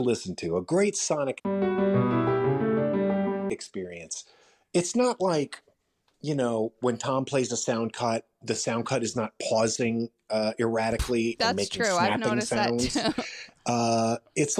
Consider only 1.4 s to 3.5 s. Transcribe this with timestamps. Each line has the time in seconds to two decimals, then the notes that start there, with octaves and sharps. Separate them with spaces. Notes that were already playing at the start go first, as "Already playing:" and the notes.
1.45 G3
1.62 F#4
1.78 G3
1.94 B2
2.11 E4
2.27 G4
2.44 C#3
2.60 A3
2.77 D4
2.93 G3
3.10 G4
3.27 G3